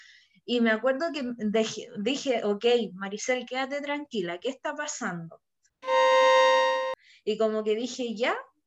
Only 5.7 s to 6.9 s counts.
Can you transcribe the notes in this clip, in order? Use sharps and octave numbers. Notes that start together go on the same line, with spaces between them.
C5 A#5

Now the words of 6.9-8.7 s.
Y como que dije, ya,